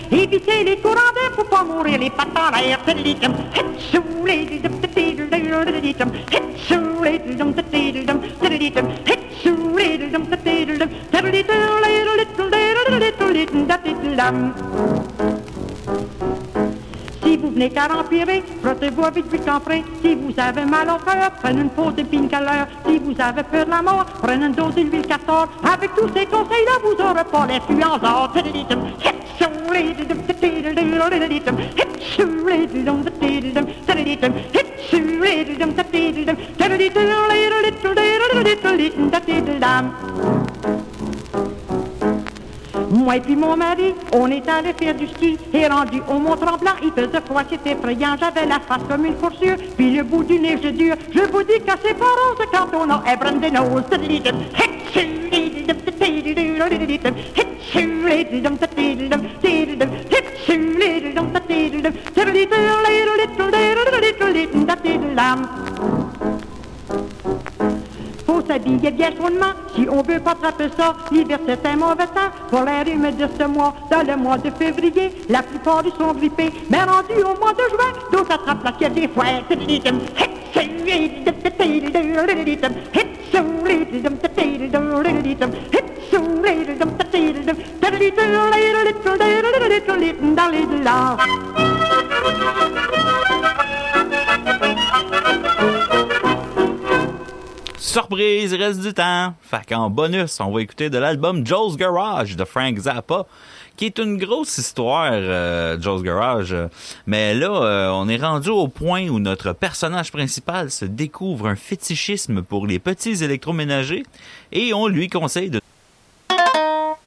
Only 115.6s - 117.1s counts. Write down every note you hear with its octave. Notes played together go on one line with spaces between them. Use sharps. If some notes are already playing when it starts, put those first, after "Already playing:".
F#4
F4
C5
D#4